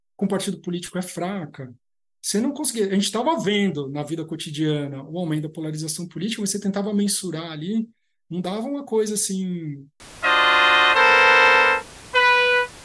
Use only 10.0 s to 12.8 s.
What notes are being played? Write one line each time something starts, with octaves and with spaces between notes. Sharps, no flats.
D4 F4 F#4 C5 D#5
B3 D4 A4 A#4 C5
B4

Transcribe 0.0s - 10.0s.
com partido político é fraca, você não conseguia. A gente estava vendo na vida cotidiana o aumento da polarização política, mas você tentava mensurar ali, não dava uma coisa assim.